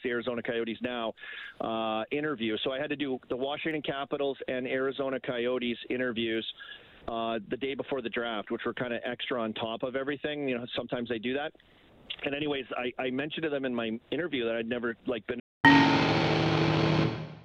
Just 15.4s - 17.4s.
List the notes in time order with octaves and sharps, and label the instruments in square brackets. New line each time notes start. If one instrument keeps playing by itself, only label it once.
[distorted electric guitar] D#2 A2 [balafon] C#4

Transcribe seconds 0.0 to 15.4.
the Arizona Coyotes now uh, interview. So I had to do the Washington Capitals and Arizona Coyotes interviews. Uh, the day before the draft, which were kind of extra on top of everything. You know, sometimes they do that and anyways, I, I mentioned to them in my interview that I'd never like been